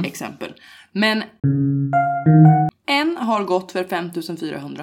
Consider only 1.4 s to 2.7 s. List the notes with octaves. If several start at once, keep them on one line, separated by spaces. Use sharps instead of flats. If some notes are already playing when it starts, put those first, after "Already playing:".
C#3
F5
D#3
F#5